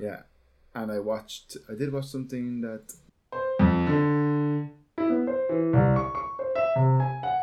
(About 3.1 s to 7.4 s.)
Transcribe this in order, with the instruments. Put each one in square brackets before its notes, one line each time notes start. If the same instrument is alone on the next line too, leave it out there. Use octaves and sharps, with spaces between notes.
[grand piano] C5
F2
D3
E4
B3
C5
E3
C2
C#6
C#6
C5
E5
C3
G#5
F#5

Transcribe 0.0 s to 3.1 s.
yeah. And I watched. I did watch something that.